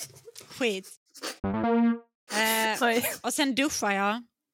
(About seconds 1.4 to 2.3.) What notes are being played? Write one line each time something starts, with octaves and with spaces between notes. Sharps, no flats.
G2
A2
A#3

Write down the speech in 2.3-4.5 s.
Eh, och sen duschar jag.